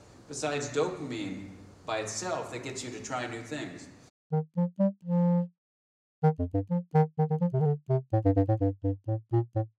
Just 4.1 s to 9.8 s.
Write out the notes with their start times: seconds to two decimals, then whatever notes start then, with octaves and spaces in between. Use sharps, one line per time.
4.32 D#3
4.57 F3
4.80 G3
5.05 F3
6.24 D#3
6.39 F2
6.54 G2
6.71 F3
6.95 D#3
7.19 D#3
7.30 D#3
7.41 F3
7.53 C3
7.60 D#3
7.65 D3
7.89 C3
8.13 A2
8.25 G2
8.37 G2
8.49 A2
8.61 G2
8.84 G2
9.08 A2
9.33 A#2
9.56 A2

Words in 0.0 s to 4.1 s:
besides dopamine by itself that gets you to try new things,